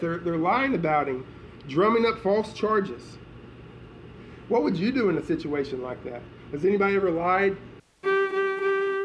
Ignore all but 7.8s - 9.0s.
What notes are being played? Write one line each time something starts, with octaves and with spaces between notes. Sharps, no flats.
G4
G4
G4